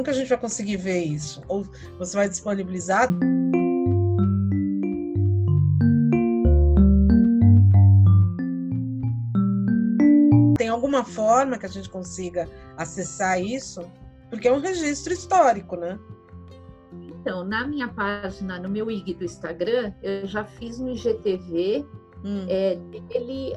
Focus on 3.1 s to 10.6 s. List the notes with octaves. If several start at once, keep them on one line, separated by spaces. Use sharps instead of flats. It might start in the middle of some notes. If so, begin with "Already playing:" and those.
Already playing: F3
C4
F4
G2
G3
D4
F4
G2
D3
A#3
F4
D2
G3
A#3
G2
G2
F3
C4
A#2
A#2
G3
A#3
D4
A#2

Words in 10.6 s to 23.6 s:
Tem alguma forma que a gente consiga acessar isso? Porque é um registro histórico, né? Então, na minha página, no meu IG do Instagram, eu já fiz um IGTV hum. é, dele